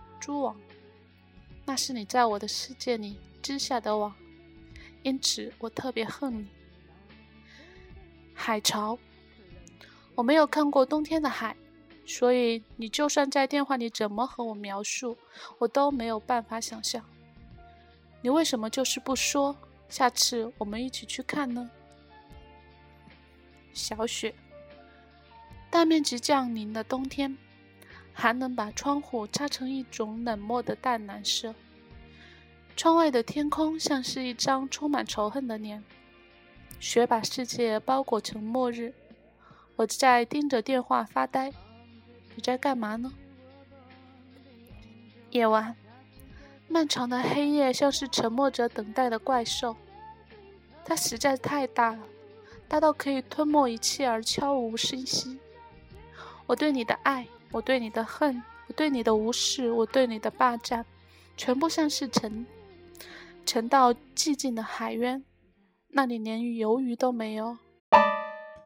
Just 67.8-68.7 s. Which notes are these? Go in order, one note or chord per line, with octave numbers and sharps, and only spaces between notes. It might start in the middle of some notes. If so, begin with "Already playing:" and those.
D5 D#5 A5 B5 D6